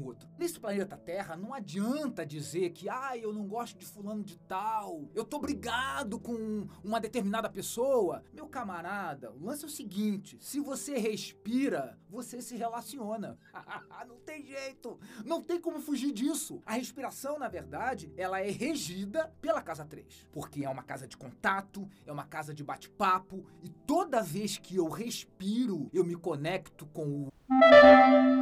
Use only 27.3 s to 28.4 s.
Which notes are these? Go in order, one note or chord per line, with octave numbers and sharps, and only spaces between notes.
C4
E5
D5
C4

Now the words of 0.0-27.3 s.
outro. Nesse planeta Terra, não adianta dizer que ah, eu não gosto de fulano de tal, eu tô brigado com uma determinada pessoa. Meu camarada, o lance é o seguinte: se você respira, você se relaciona. não tem jeito, não tem como fugir disso. A respiração, na verdade, ela é regida pela casa 3, porque é uma casa de contato, é uma casa de bate-papo e toda vez que eu respiro, eu me conecto com o